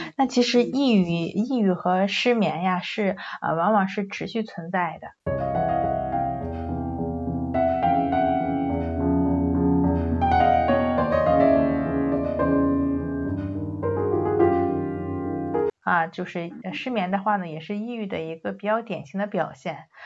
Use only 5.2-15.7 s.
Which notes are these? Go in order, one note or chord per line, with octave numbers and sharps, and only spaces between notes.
C2 C#5 D#5
D#5 F5
C3 E3 E5 F#5
D#5 F5
C2 E5 F#5
C3 E3 F5 G5
E2
C3 E3
E2
C3 E3
F2 E5 F#5
C#3 E3 F5 G5
F2 E5 F#5
C#3 E3
E2
C#3 F3
E2
C#3 F3
E2
B2
G5
F#5
E2 D#5 F5
B2 C#5 D#5
D#2 C5 D5
C#5 D#5
C#3 E3 D#5 F5
D5 E5
D#2
C#3 E3
E2 D5
D#5
C#3 E3 C5 D5
E2
C#3 E3
G2
D#3
G2 A#4 C5
F#4 G#4
D#3 F4 G4
F#4 G#4
F#2 F4 G4
D#3
F#2
D#3
G#4 A#4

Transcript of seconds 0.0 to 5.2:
那其实抑郁、抑郁和失眠呀，是啊，往往是持续存在的。